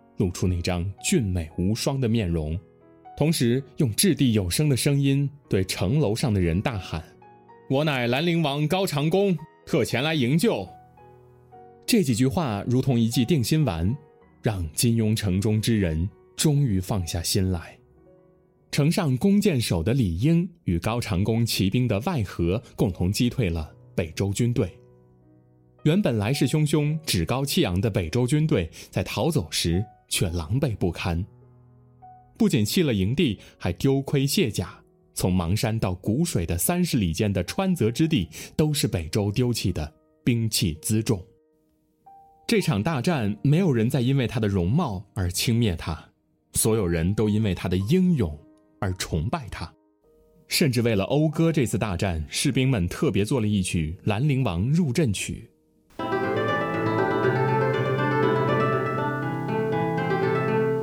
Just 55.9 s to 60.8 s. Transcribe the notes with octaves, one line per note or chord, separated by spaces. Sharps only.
C4 E4
G4
A2 C5
D5
E3 D5
E5
A2 E5
E4
D4 G4
E4
C3 G4
A4
A3 A4
C5
C3 D5
D5
D4 C5
A4
C3 E4
E4
A3 D5
E5
C3
E5
D4
E3
A3
E3
C4 C5
G4
C3 A4
E5
A3